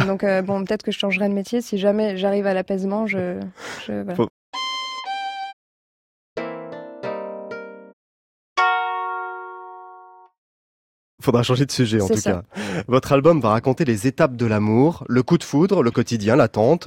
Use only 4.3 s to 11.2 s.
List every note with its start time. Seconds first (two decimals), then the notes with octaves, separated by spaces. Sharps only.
4.55 C6
5.07 G5
6.37 E3 A#3 C4 E4
6.72 D4
7.03 G3 A#3 C4 D#4
7.51 A#4
8.57 F#4 A#4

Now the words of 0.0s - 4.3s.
Donc, euh, bon, peut-être que je changerai de métier. Si jamais j'arrive à l'apaisement, je. je voilà.